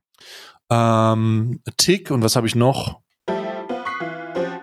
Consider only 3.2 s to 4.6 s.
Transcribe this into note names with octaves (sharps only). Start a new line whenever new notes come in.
F3 G3 A3 E4 G4 A4
B3 C4 F4
C#6 D#6 F#6 B6 C7
E3 F4
F3 C4 C#4 F#4 G4 C5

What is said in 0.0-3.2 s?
Ähm, Tick und was habe ich noch?